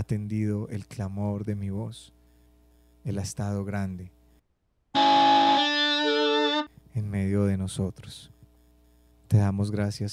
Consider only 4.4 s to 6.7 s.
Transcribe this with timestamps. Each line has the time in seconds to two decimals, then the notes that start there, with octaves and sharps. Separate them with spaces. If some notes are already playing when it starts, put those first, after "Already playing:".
4.95 C#4 E4 G#5
5.57 D4
6.04 A4